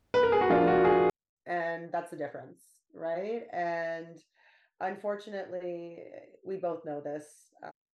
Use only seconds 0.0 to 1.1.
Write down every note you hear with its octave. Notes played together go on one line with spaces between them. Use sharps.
B4
A#4
G#4
F#4
F3 A#3 D4 F4
F#4
G#4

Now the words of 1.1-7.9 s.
And that's the difference, right? And unfortunately, we both know this.